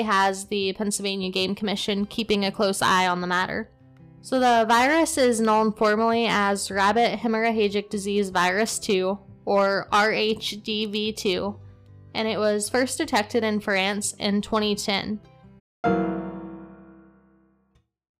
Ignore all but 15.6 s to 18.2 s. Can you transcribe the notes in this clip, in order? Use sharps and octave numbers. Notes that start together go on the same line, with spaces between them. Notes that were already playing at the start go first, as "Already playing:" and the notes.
C2 E3 F#3 A#3 F5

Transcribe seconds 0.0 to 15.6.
has the Pennsylvania Game Commission keeping a close eye on the matter. So, the virus is known formally as Rabbit Hemorrhagic Disease Virus 2, or RHDV2, and it was first detected in France in 2010.